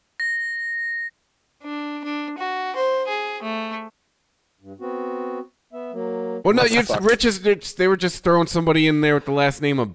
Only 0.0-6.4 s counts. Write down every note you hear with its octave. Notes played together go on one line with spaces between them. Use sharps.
A#6
D4
D4
F#4
C5
G#4
A3
G2
B3 C4 F#4
B3 E5
F#3 A#3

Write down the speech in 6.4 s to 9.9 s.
Well, no, you Motherfucker. Rich is it's- they were just throwing somebody in there with the last name of